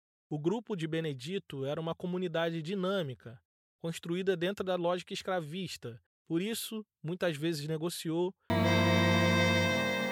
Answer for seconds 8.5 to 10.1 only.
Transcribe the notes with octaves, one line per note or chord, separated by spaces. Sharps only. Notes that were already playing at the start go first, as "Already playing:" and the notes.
Already playing: G2 F3 A#3 E4
C5
C#3 G3 A#3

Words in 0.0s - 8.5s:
o grupo de Benedito era uma comunidade dinâmica, construída dentro da lógica escravista, por isso, muitas vezes negociou